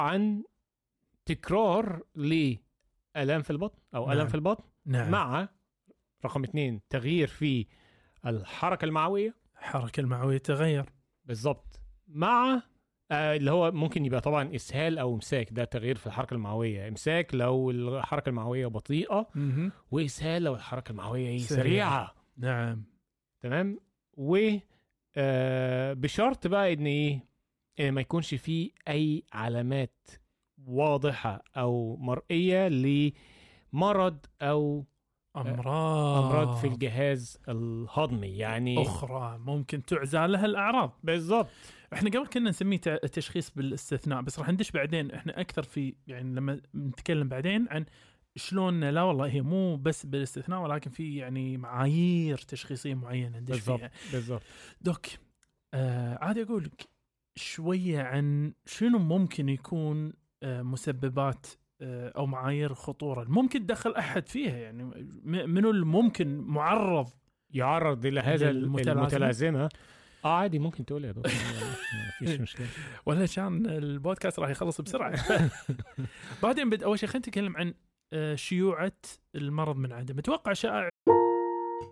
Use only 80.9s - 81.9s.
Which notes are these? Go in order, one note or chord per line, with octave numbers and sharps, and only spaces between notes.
F4 A#4 A5 A#5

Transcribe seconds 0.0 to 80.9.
عن تكرار لألام في البطن أو ألم نعم. في البطن نعم مع رقم اثنين تغيير في الحركة المعوية الحركة المعوية تغير بالظبط مع آه اللي هو ممكن يبقى طبعا إسهال أو إمساك ده تغيير في الحركة المعوية إمساك لو الحركة المعوية بطيئة. وإسهال لو الحركة المعوية إيه؟ سريعة. سريعة نعم تمام و آه بشرط بقى إن إيه ان ما يكونش فيه أي علامات واضحة أو مرئية لمرض أو أمراض. أمراض في الجهاز الهضمي يعني أخرى ممكن تعزى لها الأعراض. بالظبط إحنا قبل كنا نسميه تشخيص بالاستثناء بس راح ندش بعدين. إحنا أكثر في يعني لما نتكلم بعدين عن شلون لا والله هي مو بس بالاستثناء ولكن في يعني معايير تشخيصية معينة ندش بالضبط فيها. بالضبط. دوك آه عادي أقول لك شوية عن شنو ممكن يكون آه مسببات أو معايير خطورة. ممكن تدخل أحد فيها يعني منو اللي ممكن معرض يعرض إلى هذا المتلازمة؟ المتلازمة؟ آه عادي ممكن تقول يا دكتور. يعني ما فيش مشكلة. ولا كان البودكاست راح يخلص بسرعة. بعدين بد أول شيء خلينا نتكلم عن آه، شيوعة المرض من عدم. أتوقع شائع